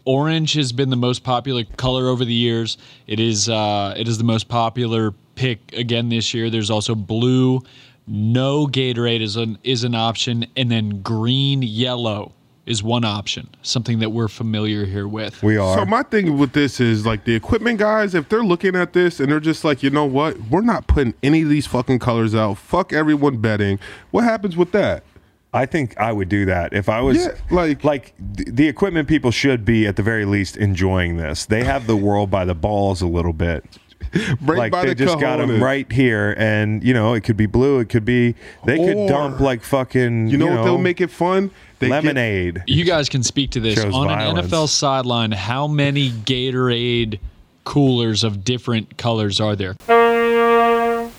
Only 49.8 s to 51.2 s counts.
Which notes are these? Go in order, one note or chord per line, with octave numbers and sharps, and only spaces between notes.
A#3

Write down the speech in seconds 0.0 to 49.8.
Orange has been the most popular color over the years. It is uh, it is the most popular pick again this year. There's also blue. No Gatorade is an is an option, and then green yellow is one option. Something that we're familiar here with. We are. So my thing with this is like the equipment guys, if they're looking at this and they're just like, you know what, we're not putting any of these fucking colors out. Fuck everyone betting. What happens with that? I think I would do that if I was Yeah, like- like the equipment people should be at the very least enjoying this. They have the world by the balls a little bit. Right like by they the just got them right here, and you know it could be blue, it could be they could dump like fucking You know, what they'll make it fun? They get- lemonade. You guys can speak to this on violence. an NFL sideline. How many Gatorade coolers of different colors are there?